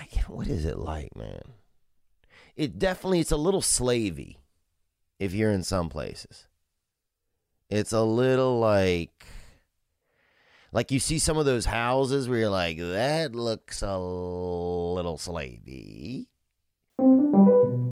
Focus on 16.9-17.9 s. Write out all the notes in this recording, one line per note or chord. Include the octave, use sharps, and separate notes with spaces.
C4
D4
G3
B4
B2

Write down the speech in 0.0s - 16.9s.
What is it like, man? It definitely, it's a little slavey if you're in some places. It's a little like like you see some of those houses where you're like, that looks a little slavey.